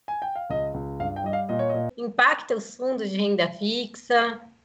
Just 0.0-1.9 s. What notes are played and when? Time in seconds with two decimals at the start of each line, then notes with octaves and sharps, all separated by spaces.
0.08 G#5
0.22 G5
0.36 F5
0.50 C#2 D#5
0.74 C#2
0.99 G2 F5
1.16 G5
1.24 G3 D#5
1.33 F5
1.49 A#2 D#5
1.59 C#5
1.69 A#2 D#5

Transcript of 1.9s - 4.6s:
Impacta os fundos de renda fixa?